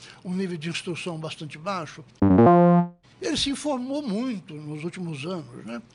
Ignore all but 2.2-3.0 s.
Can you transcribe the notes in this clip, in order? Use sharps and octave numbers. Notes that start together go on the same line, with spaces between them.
G2
F#2
A#2
F3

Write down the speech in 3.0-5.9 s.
ele se informou muito nos últimos anos, né?